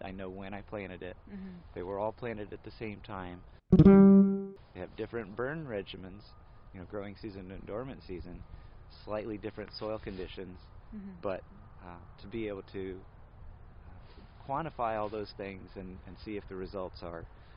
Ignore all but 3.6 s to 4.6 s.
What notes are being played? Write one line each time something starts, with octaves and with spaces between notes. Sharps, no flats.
F#3
D#3
G3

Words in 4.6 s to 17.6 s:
They have different burn regimens, you know, growing season and dormant season, slightly different soil conditions, Mhm. but uh, to be able to uh, quantify all those things and, and see if the results are